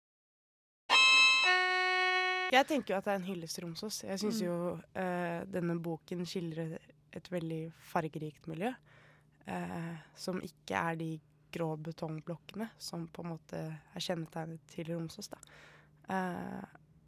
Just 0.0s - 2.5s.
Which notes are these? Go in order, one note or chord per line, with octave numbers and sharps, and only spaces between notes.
C6 E6
F#4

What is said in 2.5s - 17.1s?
Jeg tenker jo at det er en hyllest til Romsås. Jeg syns jo uh, denne boken skildrer et veldig fargerikt miljø. Uh, som ikke er de grå betongblokkene som på en måte er kjennetegnet til Romsås. Da. Uh,